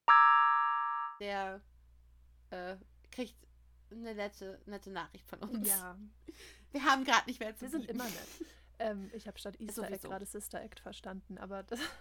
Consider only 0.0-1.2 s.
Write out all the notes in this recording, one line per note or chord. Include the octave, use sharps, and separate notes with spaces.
A#5 D6 E6 G#6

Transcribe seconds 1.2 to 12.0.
der äh, kriegt eine nette, nette Nachricht von uns. Ja. Wir haben gerade nicht mehr zu Wir sind immer nett. Ähm, ich habe statt Easter Egg gerade Sister Act verstanden, aber das,